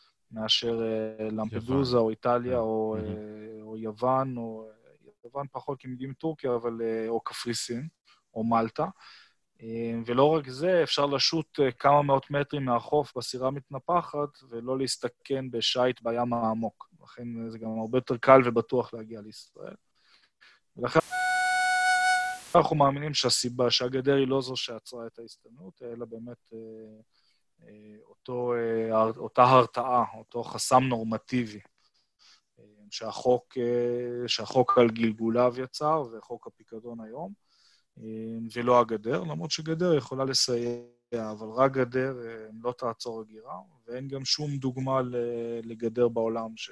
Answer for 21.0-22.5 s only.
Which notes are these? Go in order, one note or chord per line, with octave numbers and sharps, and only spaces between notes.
F#5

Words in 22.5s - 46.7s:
אנחנו מאמינים שהסיבה, שהגדר היא לא זו שעצרה את ההסתננות, אלא באמת אותו, אותה הרתעה, אותו חסם נורמטיבי שהחוק, אה, שהחוק על גלגוליו יצר וחוק הפיקדון היום, אה, ולא הגדר, למרות שגדר יכולה לסייע, אבל רק גדר אה, לא תעצור הגירה, ואין גם שום דוגמה לגדר בעולם